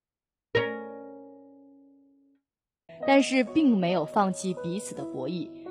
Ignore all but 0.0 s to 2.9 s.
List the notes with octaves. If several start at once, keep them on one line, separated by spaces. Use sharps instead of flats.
C#4 A#4